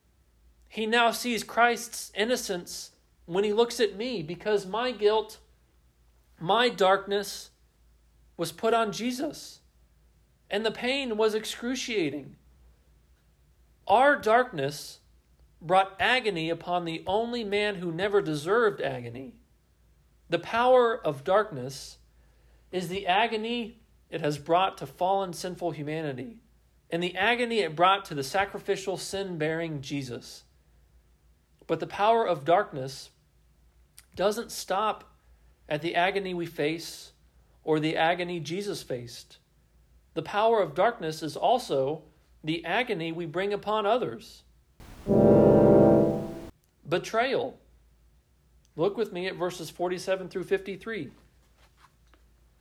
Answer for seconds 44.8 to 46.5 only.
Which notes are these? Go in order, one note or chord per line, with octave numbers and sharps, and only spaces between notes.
C#2 A2 C3 D#3 E3 G3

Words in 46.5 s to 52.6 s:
Betrayal. Look with me at verses 47 through 53.